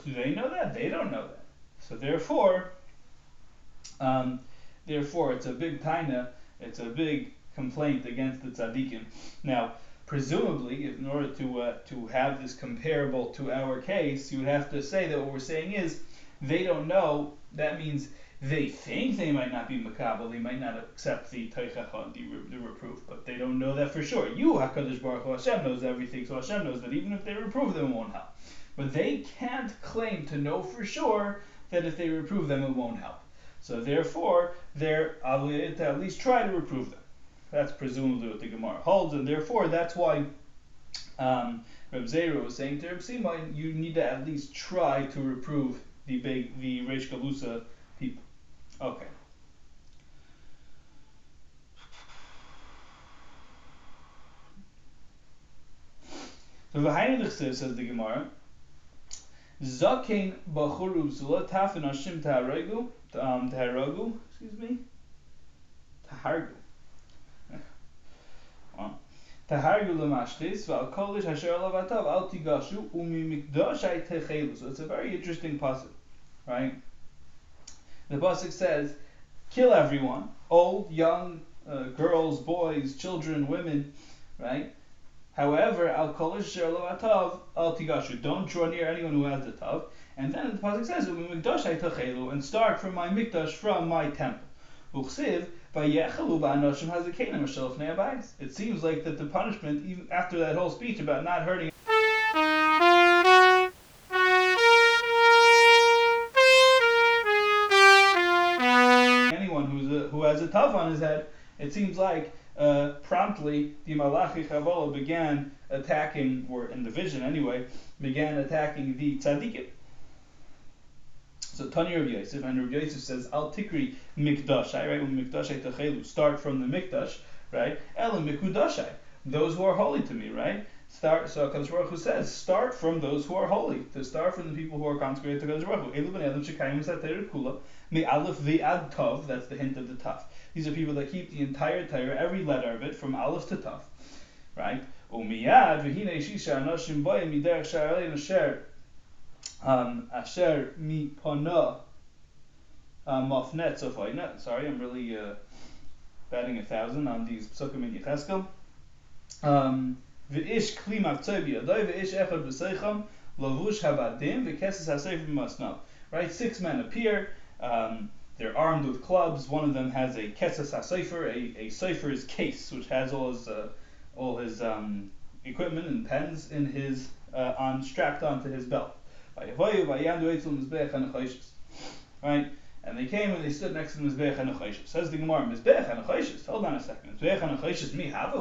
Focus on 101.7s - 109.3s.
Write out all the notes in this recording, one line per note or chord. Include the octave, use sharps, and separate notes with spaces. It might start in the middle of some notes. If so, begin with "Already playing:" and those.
A4
D#4
F4
F#4
F#4
A#4
A#4
C5
A#4
G#4
G4
F4
B3